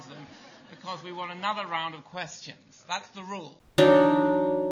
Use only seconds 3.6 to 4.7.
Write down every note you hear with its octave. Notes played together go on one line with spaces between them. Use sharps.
E3 F#3 D4 D#4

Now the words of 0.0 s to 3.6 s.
to them because we want another round of questions. That's the rules.